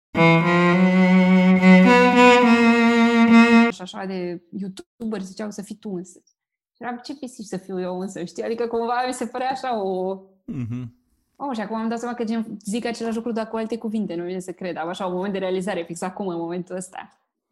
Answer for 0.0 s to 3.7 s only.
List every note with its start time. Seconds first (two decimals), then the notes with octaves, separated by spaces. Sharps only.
0.16 E3
0.44 F3
0.73 F#3
1.59 F#3
1.88 B3
2.16 B3
2.45 A#3
3.31 A#3